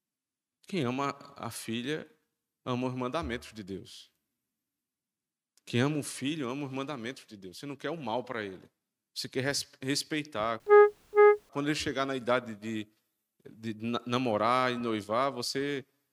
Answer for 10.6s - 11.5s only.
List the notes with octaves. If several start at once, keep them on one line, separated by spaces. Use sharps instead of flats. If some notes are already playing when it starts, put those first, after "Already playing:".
G#4
G#4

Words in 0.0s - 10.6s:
quem ama a filha ama os mandamentos de Deus. Quem ama o filho ama os mandamentos de Deus. Você não quer o mal para ele. Você quer respeitar.